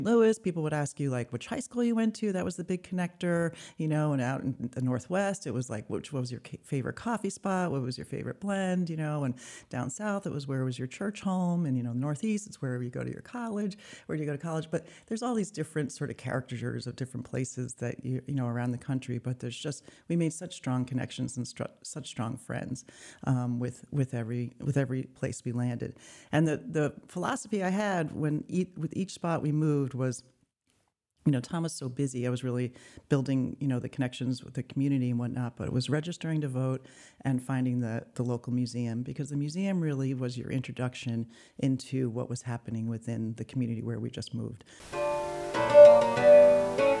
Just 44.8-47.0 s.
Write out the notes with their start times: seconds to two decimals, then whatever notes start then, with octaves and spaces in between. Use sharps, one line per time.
44.92 D3 G3 F4
45.54 A#2 F#3 A3 E4
45.70 D4
45.85 A#3
46.01 A#3
46.16 A2 E3 G3 B3
46.78 A2 F#3 A3 C#4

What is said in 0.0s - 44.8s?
Louis, people would ask you like which high school you went to. That was the big connector, you know. And out in the Northwest, it was like which what was your favorite coffee spot? What was your favorite blend? You know, and down south, it was where was your church home, and you know, Northeast, it's where you go to your college. Where do you go to college? But there's all these different sort of caricatures of different places that you you know around the country. But there's just we made such strong connections and stru- such strong friends um, with with every with every place we landed. And the the philosophy I had when e- with each spot we moved was you know, Tom was so busy. I was really building, you know, the connections with the community and whatnot, but it was registering to vote and finding the, the local museum because the museum really was your introduction into what was happening within the community where we just moved.